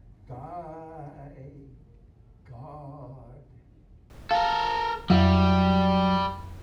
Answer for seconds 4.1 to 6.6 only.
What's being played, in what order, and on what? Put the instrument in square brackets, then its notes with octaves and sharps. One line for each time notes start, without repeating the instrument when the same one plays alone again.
[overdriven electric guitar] A4 A#4 [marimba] F5
[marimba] F2 [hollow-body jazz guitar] F#3 E5 [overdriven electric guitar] G3